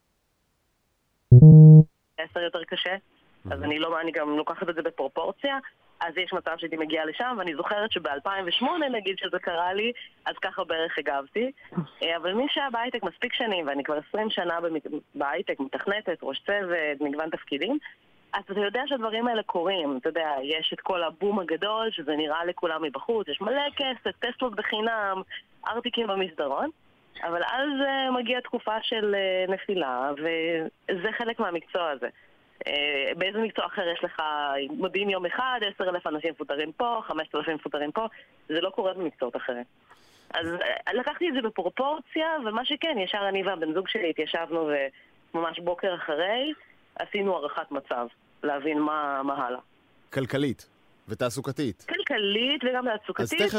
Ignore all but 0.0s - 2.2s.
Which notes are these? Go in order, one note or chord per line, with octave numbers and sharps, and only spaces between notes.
B2
D#3
D#3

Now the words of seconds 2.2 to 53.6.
עשר יותר קשה, mm-hmm. אז אני לא, אני גם לוקחת את זה בפרופורציה, אז יש מצב שהייתי מגיעה לשם, ואני זוכרת שב-2008 נגיד שזה קרה לי, אז ככה בערך הגבתי. אה, אבל מי שהיה בהייטק מספיק שנים, ואני כבר 20 שנה בהייטק, מתכנתת, ראש צוות, מגוון תפקידים, אז אתה יודע שהדברים האלה קורים, אתה יודע, יש את כל הבום הגדול, שזה נראה לכולם מבחוץ, יש מלא כסף, טסטות בחינם, ארטיקים במסדרון, אבל אז uh, מגיעה תקופה של uh, נפילה, וזה חלק מהמקצוע הזה. אה, באיזה מקצוע אחר יש לך, מודיעים יום אחד, עשר אלף אנשים מפוטרים פה, חמשת אלפים מפוטרים פה, זה לא קורה במקצועות אחרים. אז אה, לקחתי את זה בפרופורציה, ומה שכן, ישר אני והבן זוג שלי התיישבנו וממש בוקר אחרי עשינו הערכת מצב, להבין מה, מה הלאה. כלכלית. ותעסוקתית. כלכלית וגם תעסוקתית, תכף...